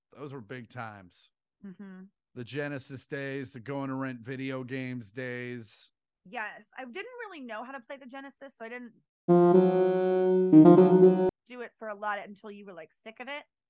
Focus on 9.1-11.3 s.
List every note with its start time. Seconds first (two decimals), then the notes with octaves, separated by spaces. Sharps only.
9.29 F3
9.54 F#3
10.52 D#3
10.65 F3
10.78 F#3
11.02 F#3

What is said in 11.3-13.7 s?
do it for a lot until you were like sick of it.